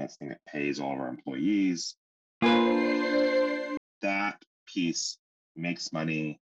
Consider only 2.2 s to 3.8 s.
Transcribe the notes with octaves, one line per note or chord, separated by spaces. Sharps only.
A#3 D4 F4 B4 C5 G#5 C7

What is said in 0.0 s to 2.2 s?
That's the thing that pays all of our employees.